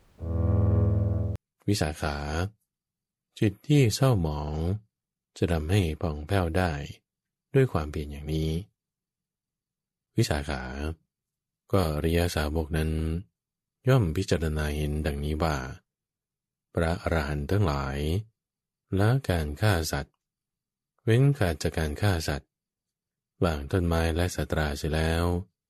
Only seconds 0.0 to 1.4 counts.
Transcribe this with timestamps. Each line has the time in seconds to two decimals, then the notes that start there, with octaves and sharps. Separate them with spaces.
0.22 E2 G#2